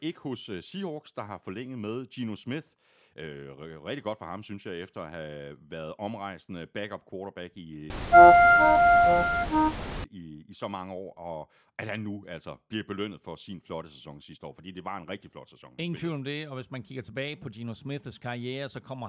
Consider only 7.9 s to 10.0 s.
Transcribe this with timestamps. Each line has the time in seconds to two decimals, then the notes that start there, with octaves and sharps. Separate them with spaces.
8.13 F3 F5
8.59 D#4
9.05 F3
9.51 D#4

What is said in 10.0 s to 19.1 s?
i, i så mange år, og at han nu altså bliver belønnet for sin flotte sæson sidste år, fordi det var en rigtig flot sæson. Ingen tvivl om det, og hvis man kigger tilbage på Gino Smiths karriere, så kommer